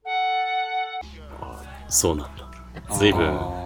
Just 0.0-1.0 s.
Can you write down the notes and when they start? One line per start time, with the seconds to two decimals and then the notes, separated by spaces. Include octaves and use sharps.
0.05 A4 F#5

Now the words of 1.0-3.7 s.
そうなんだ。随分、